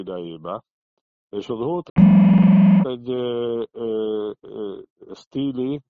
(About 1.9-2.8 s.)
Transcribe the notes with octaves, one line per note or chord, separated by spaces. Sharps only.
F3 G3 A3